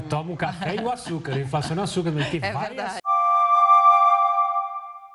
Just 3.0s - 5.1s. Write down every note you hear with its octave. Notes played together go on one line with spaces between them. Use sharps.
F5 G5 D6